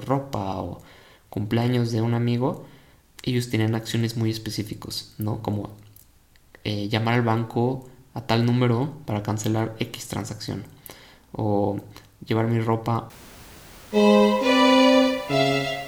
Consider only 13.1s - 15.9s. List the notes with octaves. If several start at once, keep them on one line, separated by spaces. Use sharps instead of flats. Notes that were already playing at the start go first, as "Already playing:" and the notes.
G#3 C5 B5
C4 B4 D5
C#3 E5 F5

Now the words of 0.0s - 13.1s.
ropa o cumpleaños de un amigo, ellos tienen acciones muy específicos, ¿no? Como eh, llamar al banco a tal número para cancelar X transacción o llevar mi ropa